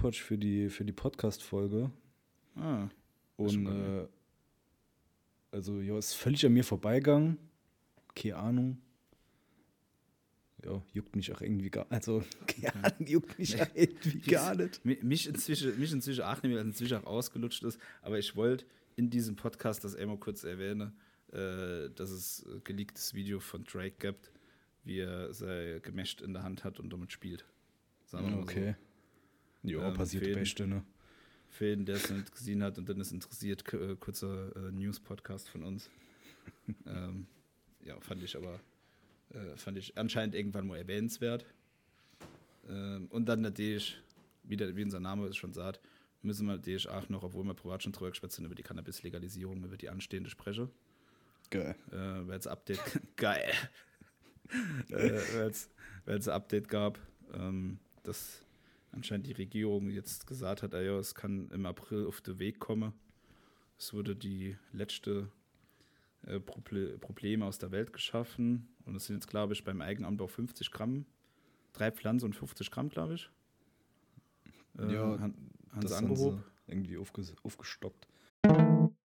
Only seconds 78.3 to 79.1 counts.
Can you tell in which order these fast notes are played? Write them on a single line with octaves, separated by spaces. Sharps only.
G#3 D#3 E3 A3